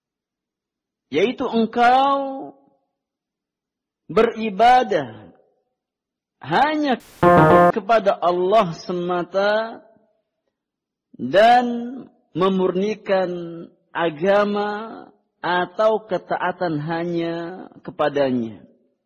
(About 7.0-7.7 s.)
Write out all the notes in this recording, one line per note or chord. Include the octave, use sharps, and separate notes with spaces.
F3
D#3
F3